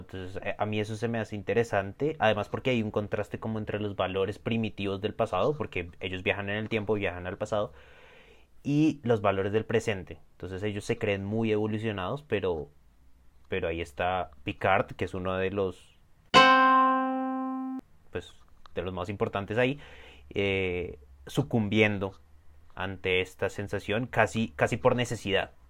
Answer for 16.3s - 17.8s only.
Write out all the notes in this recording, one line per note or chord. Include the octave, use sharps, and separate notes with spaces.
C4 C5 F#5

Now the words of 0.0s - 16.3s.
Entonces eh, a mí eso se me hace interesante, además porque hay un contraste como entre los valores primitivos del pasado, porque ellos viajan en el tiempo, viajan al pasado, y los valores del presente. Entonces ellos se creen muy evolucionados, pero, pero ahí está Picard, que es uno de los,